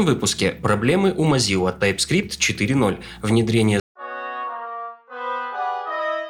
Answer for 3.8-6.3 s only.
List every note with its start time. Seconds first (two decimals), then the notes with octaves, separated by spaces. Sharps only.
3.98 B3 C#4 F#4 C#5 D#5
4.44 A#3
5.09 B3 C4 B4 C5
5.51 G4 G#4 B4 D5 F#5
5.85 E4 D#5